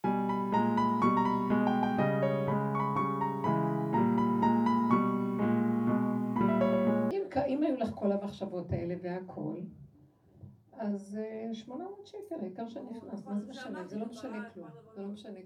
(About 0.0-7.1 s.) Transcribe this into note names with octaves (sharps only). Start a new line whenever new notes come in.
B2 G3 G#5
B5
A#2 G#3 A#5
B5
B2 G3 C#6
A#5
B5
B2 G#3
G5
G5
C#3 G3 D#5
C#5
C#3 G#3 B5
C#6
B5
C#3 G3 C#6
A#5
C#3 E3 G#3 B5
A#2 G3 A#5
B5
A#2 G#3 A#5
B5
B2 G3 C#6
A#2 G#3
B2 G#3
A#2 G3 B5
E5
C#5
C#5
A#2 G#3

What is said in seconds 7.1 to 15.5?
אם היו לך כל המחשבות האלה והכל, אז אה, 800 שקל, העיקר שנכנס, מה זה משנה? זה לא משנה כלום. זה לא משנה